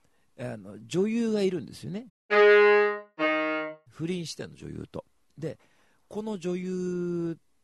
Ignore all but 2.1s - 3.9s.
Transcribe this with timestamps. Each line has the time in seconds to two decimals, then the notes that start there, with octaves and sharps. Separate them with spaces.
2.31 G#3
3.20 D#3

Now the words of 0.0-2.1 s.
あの、女優がいるんですよね。